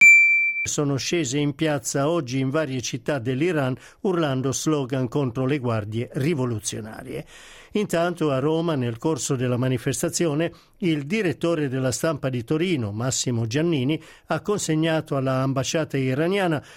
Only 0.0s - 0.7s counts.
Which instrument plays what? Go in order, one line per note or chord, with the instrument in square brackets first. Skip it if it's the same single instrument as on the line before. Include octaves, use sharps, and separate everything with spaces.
[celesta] D7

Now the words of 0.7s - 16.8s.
sono scese in piazza oggi in varie città dell'Iran urlando slogan contro le guardie rivoluzionarie. Intanto a Roma, nel corso della manifestazione, il direttore della stampa di Torino, Massimo Giannini, ha consegnato alla ambasciata iraniana